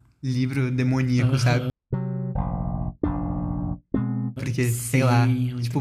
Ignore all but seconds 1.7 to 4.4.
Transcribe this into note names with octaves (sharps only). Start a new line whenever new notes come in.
C3 F#3
F1 A#1
F1 A#1 F#2 D4
B2 G#3 C4